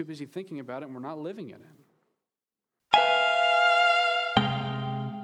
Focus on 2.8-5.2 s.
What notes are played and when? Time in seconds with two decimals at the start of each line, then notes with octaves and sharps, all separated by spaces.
2.94 B4 E5 F5 G#5
4.37 C3 G#3 G5